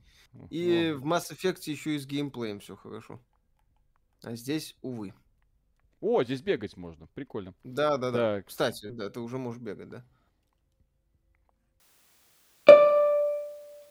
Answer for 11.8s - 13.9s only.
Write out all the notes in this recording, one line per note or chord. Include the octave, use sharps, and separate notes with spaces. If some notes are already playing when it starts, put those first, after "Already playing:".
D5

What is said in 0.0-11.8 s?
И в Mass Effect еще и с геймплеем все хорошо. А здесь, увы. О, здесь бегать можно. Прикольно. Да, да, да. Так. Кстати, да, ты уже можешь бегать, да.